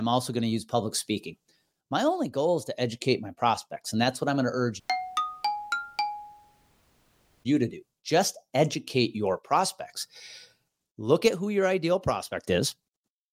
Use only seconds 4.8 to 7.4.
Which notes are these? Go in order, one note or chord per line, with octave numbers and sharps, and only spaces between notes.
F#5
D#6
G#5
F6
G#5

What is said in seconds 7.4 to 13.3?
you to do. Just educate your prospects look at who your ideal prospect is,